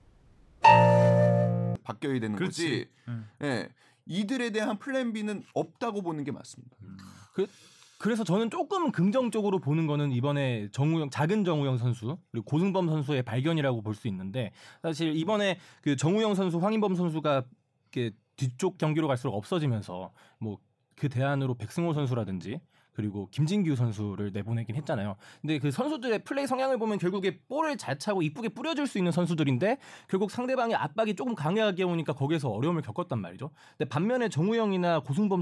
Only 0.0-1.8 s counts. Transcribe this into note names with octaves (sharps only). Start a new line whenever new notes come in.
A#2 F3 D5 D#5 A5 A#5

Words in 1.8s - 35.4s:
바뀌어야 되는 거지. 그렇지. 음. 예. 이들에 대한 plan B는 없다고 보는 게 맞습니다. 그, 그래서 저는 조금 긍정적으로 보는 거는 이번에 정우영 작은 정우영 선수 그리고 고승범 선수의 발견이라고 볼수 있는데 사실 이번에 그 정우영 선수, 황인범 선수가 이렇게 뒤쪽 경기로 갈수록 없어지면서 뭐그 대안으로 백승호 선수라든지 그리고 김진규 선수를 내보내긴 했잖아요. 근데 그 선수들의 플레이 성향을 보면 결국에 볼을 잘 차고 이쁘게 뿌려줄 수 있는 선수들인데 결국 상대방의 압박이 조금 강하게 오니까 거기에서 어려움을 겪었단 말이죠. 근데 반면에 정우영이나 고승범